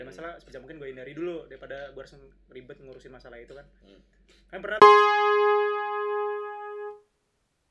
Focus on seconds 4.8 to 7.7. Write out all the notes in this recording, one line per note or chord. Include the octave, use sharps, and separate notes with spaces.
G#4 C6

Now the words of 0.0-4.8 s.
ada masalah, sebisa mungkin gue hindari dulu daripada gue harus ribet ngurusin masalah itu kan. Hmm. Kan pernah